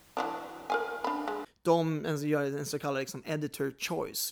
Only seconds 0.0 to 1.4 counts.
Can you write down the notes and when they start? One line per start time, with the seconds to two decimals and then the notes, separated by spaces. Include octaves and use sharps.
0.17 E3 F#3 D4
0.70 A#4 F5 G#5
1.04 D4 B5
1.28 G#3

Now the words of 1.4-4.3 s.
de gör en så kallad liksom, editor choice.